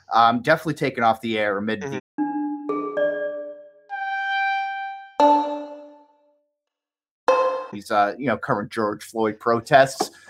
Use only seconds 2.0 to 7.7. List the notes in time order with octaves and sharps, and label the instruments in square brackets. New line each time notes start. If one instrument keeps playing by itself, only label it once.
[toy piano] D4
G#4
D5
[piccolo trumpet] G5
[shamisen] D4
C5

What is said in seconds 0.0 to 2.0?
um, definitely taken off the air amid mm-hmm.